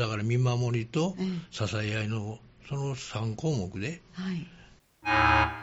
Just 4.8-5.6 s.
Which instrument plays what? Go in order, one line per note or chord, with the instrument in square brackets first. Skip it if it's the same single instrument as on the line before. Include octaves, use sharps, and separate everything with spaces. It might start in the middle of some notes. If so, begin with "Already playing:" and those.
[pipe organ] D#2 A2 D#4 G#5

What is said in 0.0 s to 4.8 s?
だから見守りとええ支え合いの、その3項目で、はい。